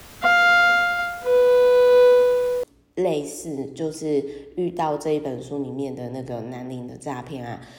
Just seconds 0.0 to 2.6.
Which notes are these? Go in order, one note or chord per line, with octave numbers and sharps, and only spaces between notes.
F5
B4